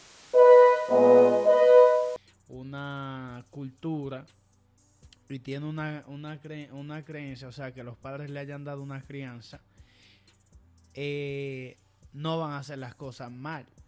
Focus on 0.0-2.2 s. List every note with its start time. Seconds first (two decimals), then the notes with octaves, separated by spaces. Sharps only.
0.34 B4 D#5
0.89 A#2 G#3 B3 B4 D#5
1.46 B4 D#5